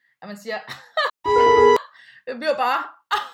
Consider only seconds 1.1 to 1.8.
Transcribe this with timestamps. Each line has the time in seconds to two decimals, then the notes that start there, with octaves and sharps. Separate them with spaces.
1.26 G#4 B5
1.36 A#4
1.46 A4
1.57 G#4